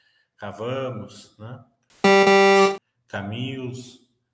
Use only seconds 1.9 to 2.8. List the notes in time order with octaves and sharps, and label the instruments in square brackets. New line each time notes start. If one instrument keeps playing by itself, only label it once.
[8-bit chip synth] G3 G4
G3 G4